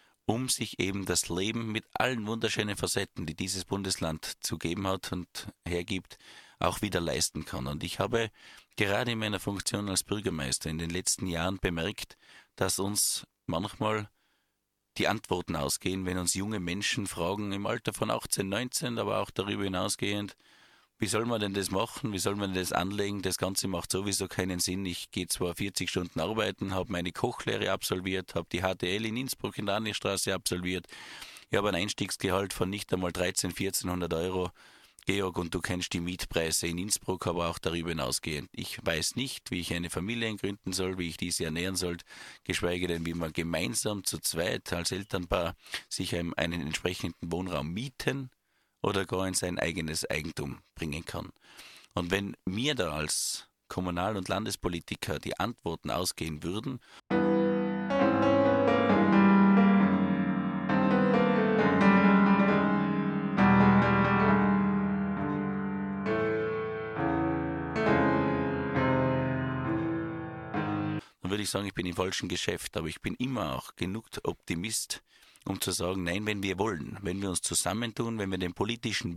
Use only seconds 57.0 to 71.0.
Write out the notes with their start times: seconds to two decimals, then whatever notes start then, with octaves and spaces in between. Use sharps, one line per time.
57.10 G2 E3 B3
57.90 C#4
57.99 G#2 E3 C4
58.22 C#4
58.45 B3
58.67 A#3
58.89 G2 E3 G#3
59.12 G3
59.57 A#3
59.80 F#2 D#3
60.69 G2 D#3 C4
60.91 B3
61.14 A#3
61.36 A3
61.58 F#2 D3 G#3
61.81 G3
61.97 G3
62.04 G#3
62.26 G3
62.39 G3
62.48 F#2 D#3 G#3
63.37 E2 B2 G3
63.60 G#3
63.82 G3
64.04 G3
64.20 A3
64.27 G2 D#3 G#3
65.17 G2 D3
66.06 A2 E3 A3
66.96 E2 C#3 E3
67.76 A3
67.85 F2 C#3 E3 G#3
68.75 F2 C3 D#3
69.64 A2 E3
70.54 G#2 D#3